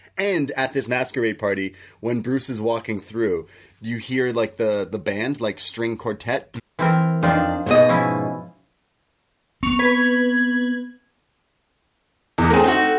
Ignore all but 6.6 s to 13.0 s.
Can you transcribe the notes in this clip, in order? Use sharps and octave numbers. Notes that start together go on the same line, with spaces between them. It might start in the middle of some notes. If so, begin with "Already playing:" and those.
E3 C4 A#4
F2 D4 D#4 F4
G#2 B2 D#5
F3 C#4 E4
B3 C4 C#6 F7
B4 G#6
E2
A3 C4 G#4 A#4
D#4 E4 F#4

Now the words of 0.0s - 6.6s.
And at this masquerade party, when Bruce is walking through, you hear like the the band, like string quartet, hmm.